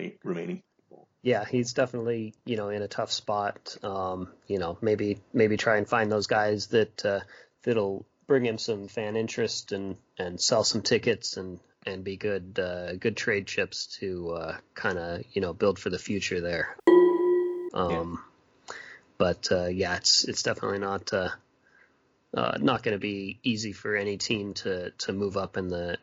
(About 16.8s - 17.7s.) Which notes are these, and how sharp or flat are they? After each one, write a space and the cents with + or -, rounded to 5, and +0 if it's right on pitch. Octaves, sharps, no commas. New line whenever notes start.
F4 +30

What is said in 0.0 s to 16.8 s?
remaining. Yeah, he's definitely you know in a tough spot. Um, you know, maybe maybe try and find those guys that uh, that'll bring him some fan interest and and sell some tickets and and be good uh, good trade chips to uh, kind of you know build for the future there.